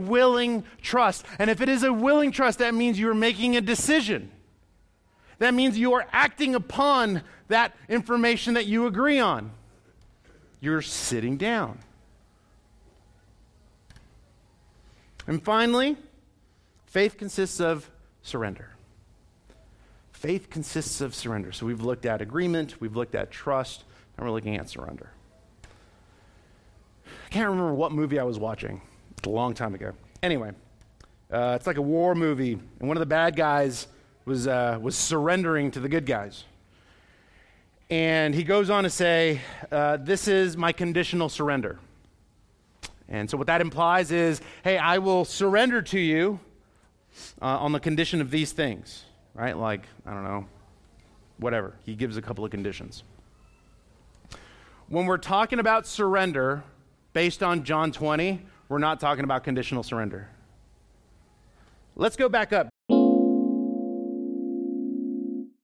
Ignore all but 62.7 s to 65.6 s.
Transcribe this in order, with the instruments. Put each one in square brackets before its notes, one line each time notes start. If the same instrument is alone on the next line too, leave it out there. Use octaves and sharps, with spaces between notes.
[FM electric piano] A3 B3 C#4 F4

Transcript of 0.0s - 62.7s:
willing trust. And if it is a willing trust, that means you're making a decision. That means you are acting upon that information that you agree on. You're sitting down. And finally, faith consists of surrender. Faith consists of surrender. So we've looked at agreement, we've looked at trust, and we're looking at surrender. I can't remember what movie I was watching. It's a long time ago. Anyway, uh, it's like a war movie, and one of the bad guys was, uh, was surrendering to the good guys. And he goes on to say, uh, This is my conditional surrender. And so, what that implies is, hey, I will surrender to you uh, on the condition of these things, right? Like, I don't know, whatever. He gives a couple of conditions. When we're talking about surrender based on John 20, we're not talking about conditional surrender. Let's go back up